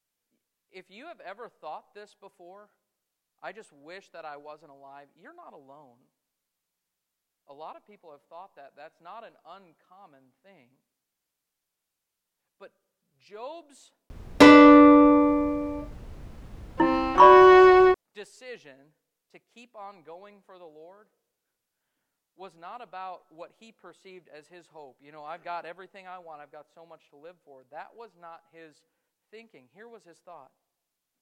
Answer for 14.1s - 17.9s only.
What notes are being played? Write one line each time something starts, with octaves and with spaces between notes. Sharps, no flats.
D4 B4
C4 E4
F#4 D5 B5 C#6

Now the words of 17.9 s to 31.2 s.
decision to keep on going for the Lord was not about what he perceived as his hope. You know, I've got everything I want, I've got so much to live for. That was not his thinking. Here was his thought